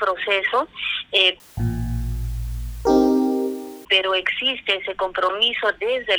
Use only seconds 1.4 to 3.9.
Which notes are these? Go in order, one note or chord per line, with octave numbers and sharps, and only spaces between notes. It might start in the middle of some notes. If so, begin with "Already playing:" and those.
A1 A#2
C4 D#4 G4 A#4